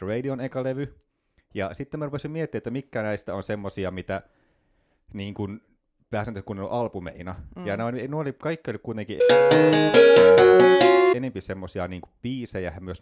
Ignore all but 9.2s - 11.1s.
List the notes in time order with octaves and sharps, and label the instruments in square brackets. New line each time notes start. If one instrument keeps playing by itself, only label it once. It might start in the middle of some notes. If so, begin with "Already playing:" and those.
Already playing: [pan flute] B4
[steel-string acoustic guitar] C#3
D#3
G#3
[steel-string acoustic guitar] C#4 [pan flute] A#4
[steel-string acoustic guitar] F#2
F#3
C#4
[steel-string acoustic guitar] F4 [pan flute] F#4